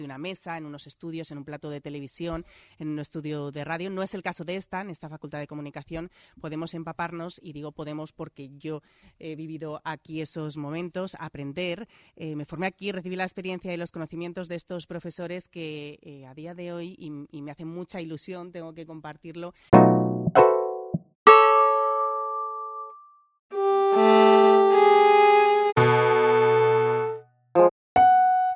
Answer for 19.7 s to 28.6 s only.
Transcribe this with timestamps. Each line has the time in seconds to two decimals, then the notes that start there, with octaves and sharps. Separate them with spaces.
19.73 B2 F#3 A3 D#4 F4 F#4
20.35 F#4 A4 B4 C5 E5 F#5
21.27 A4 C#5 D6
23.54 G4
23.95 A3
24.74 G#4
25.77 B2 A4
27.55 F3 G#3
27.96 F#5